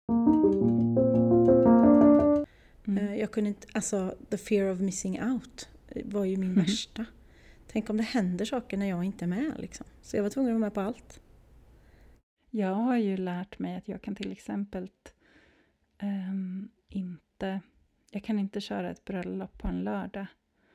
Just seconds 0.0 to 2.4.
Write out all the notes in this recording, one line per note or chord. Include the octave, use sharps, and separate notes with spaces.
A#3
D#4
G3
A#2
A#2
C4
A#2
F4
C4
A#3
D4
D4
D4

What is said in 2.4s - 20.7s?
Mm. Eh, jag kunde inte, alltså the fear of missing out var ju min mm. värsta. Tänk om det händer saker när jag inte är med. Liksom. Så jag var tvungen att vara med på allt. Jag har ju lärt mig att jag kan till exempel um, inte... Jag kan inte köra ett bröllop på en lördag